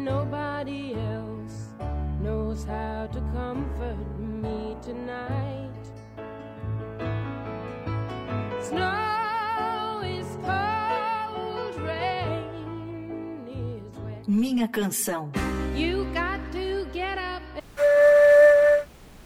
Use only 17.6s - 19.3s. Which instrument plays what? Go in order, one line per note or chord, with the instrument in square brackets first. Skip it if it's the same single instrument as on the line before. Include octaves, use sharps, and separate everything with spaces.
[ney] D5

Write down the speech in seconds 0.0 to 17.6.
nobody else knows how to comfort me tonight. Snow is cold, rain. Minha canção.